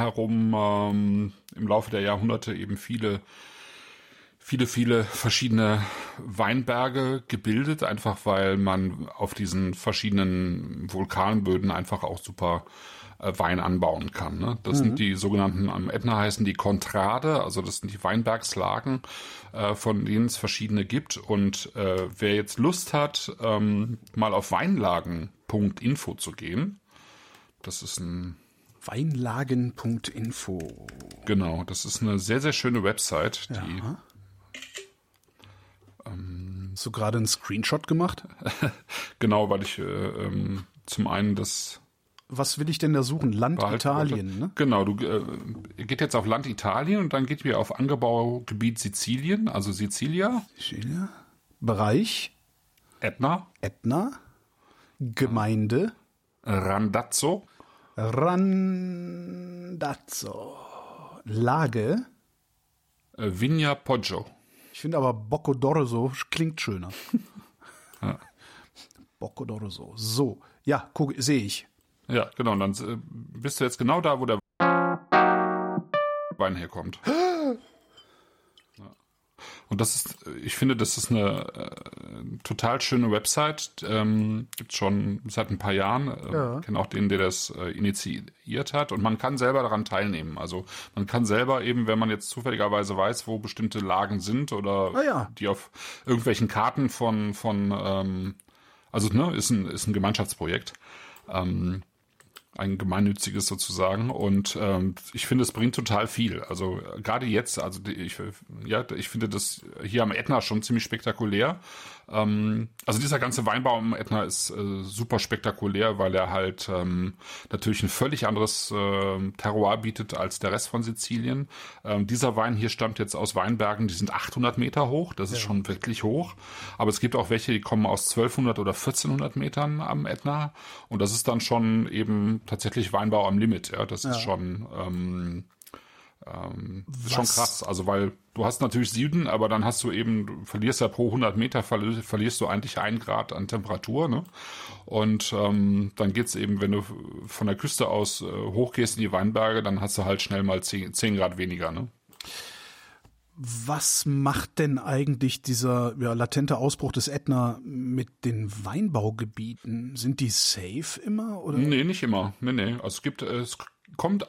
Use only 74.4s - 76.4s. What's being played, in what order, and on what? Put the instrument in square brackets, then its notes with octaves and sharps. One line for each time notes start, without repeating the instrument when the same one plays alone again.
[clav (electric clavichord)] F3 C#4
F#3 A#3 D#4 F#4 G4
D5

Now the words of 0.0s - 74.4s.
herum ähm, im Laufe der Jahrhunderte eben viele viele, viele verschiedene Weinberge gebildet, einfach weil man auf diesen verschiedenen Vulkanböden einfach auch super äh, Wein anbauen kann. Ne? Das sind die sogenannten, am Ätna heißen die Contrade, also das sind die Weinbergslagen, äh, von denen es verschiedene gibt. Und äh, wer jetzt Lust hat, ähm, mal auf weinlagen.info zu gehen, das ist ein Weinlagen.info. Genau, das ist eine sehr, sehr schöne Website, die Hast du gerade einen Screenshot gemacht? genau, weil ich äh, ähm, zum einen das Was will ich denn da suchen? Land Italien, ne? Genau, du äh, geht jetzt auf Land Italien und dann geht wir auf Angebaugebiet Sizilien, also Sizilia, Chile. Bereich Etna, Ätna. Gemeinde Randazzo, Randazzo. Lage. äh, Vigna Poggio. Ich finde aber Bocco d'Orso klingt schöner. Bock oder so. So, ja, sehe ich. Ja, genau. Und dann äh, bist du jetzt genau da, wo der